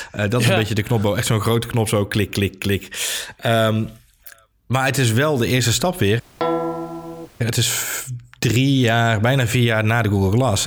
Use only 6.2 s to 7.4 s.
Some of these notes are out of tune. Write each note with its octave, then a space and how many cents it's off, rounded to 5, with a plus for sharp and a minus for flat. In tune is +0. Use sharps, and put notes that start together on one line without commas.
E3 +0 B3 +0 E4 +35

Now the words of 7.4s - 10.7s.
Het is drie jaar, bijna vier jaar na de Google Glass.